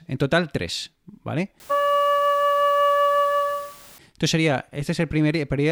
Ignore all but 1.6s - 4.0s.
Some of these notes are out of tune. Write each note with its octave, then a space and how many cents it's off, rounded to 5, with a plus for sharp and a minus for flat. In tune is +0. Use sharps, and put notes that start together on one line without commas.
D5 -40